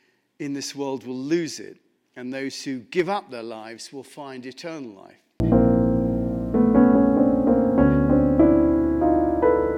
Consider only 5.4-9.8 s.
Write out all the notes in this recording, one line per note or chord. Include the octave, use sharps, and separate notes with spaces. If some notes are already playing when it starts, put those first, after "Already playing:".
Already playing: A#1 G#2 E3
A#3 C4
A3 B3
B3 C#4
B3 C#4
C4 D4
A#3 C4
D2 D3 B3 C#4
C4 D4
D4 E4
D#4 F4
A4 B4